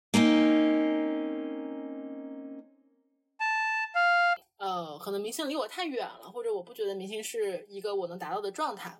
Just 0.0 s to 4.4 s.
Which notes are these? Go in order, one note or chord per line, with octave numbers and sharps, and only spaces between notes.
A#3 C4 C#4 D#4
A5
F5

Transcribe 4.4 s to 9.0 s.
呃，可能明星离我太远了，或者我不觉得明星是一个我能达到的状态。